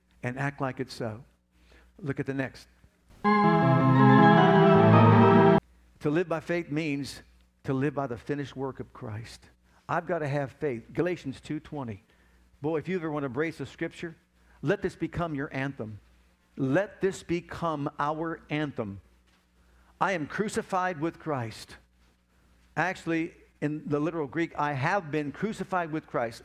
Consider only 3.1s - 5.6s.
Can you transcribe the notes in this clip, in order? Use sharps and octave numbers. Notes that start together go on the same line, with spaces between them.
G#3 C6
E3
C3
C3
A#5
G#3
A5
E3 G#5
G3 F#5
E3
E5
A2
A#3 D#5
G3
E5
E3